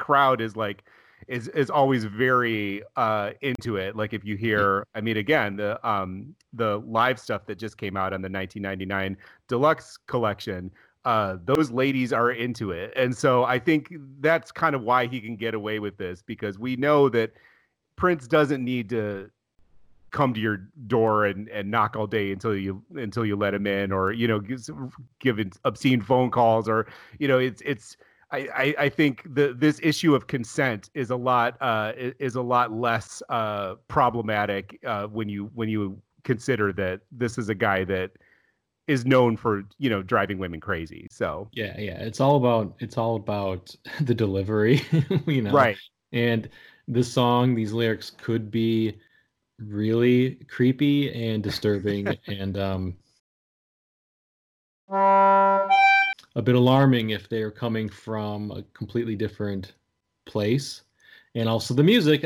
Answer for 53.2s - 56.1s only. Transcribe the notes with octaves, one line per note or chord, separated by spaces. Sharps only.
G3
G5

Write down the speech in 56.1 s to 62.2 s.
a bit alarming if they're coming from a completely different place. And also the music.